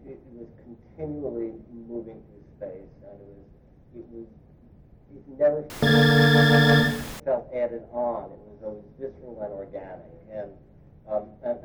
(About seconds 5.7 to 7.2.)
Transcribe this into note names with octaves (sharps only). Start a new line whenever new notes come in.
D3 A#3 G#6 A6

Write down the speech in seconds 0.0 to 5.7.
it, it was continually moving through space, and it was it was it never